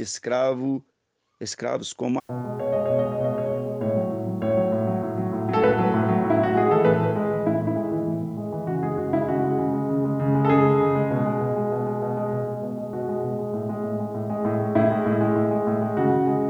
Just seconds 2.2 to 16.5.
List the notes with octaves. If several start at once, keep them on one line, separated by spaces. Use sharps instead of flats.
B2
G#3
B2 C#5
G#3 D#5
B2 C#5
D#5
G#3
C#5
B2 D#5
G#3 C#5
B2
G#3
A2 C#5
F#3
A2
F#3
A2 C#5
F#3
A2
F#3
A2
F#3
A2
F#3 A4
A2 B4
F#3
A2
F#3
A2
E4
A2 F#4
G#3 G#4
E3 A4
A2 B4
A2
G#3
E3
A2 E4
A2
E4
G#3
E3
A2
A2
G#3
E3
C#3 F#4
G#3 G#4
C#3 F#4
G#3 E4
C#3 F#4
G#3
C#3
G#3
C#3
G#3
C#3
G#3
A4
C#3 G#4
G#3
C#3
G#3
B2
G#3
B2
G#3
B2
G#3
B2
G#3
B2
G#3
B2
G#3
B2 F#4
G#3
B2
G#3
A2
G#3
A2
G#3
A2
G#3
A2
G#3
A2 E4
G#3
A2
G#3
A2
G#3
A2
G#3
C#3 F#4
C#3
G#3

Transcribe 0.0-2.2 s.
escravo, escravos como